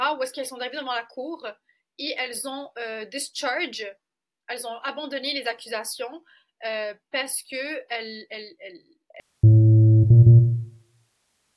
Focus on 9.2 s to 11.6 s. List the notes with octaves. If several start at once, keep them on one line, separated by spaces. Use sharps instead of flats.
A2
A#2
A#2